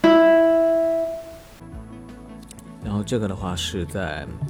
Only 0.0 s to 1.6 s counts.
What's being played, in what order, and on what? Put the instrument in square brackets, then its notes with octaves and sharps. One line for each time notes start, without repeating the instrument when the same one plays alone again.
[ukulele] E4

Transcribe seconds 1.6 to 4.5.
然后这个的话是在